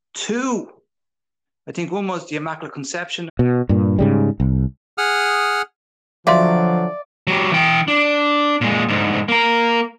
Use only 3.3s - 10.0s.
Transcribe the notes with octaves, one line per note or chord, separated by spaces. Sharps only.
B2
G2 A#2
G#2 C#3 G3
C2
G#4 F#5 D#6 F6
D3 F3 F#3 D5 E5 F5 C6
F#3 G4
E3 G5
D4
A#2 G#3
D2 G#2
A#3 A#5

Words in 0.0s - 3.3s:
Two. I think one was the Immaculate Conception.